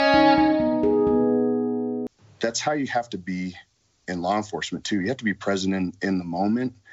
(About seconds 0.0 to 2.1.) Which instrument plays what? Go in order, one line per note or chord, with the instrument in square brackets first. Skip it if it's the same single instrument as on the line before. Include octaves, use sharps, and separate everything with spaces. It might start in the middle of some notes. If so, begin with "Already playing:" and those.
Already playing: [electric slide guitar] C#4 [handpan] D#5
[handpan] D#4
D#4
B3
G#4
B3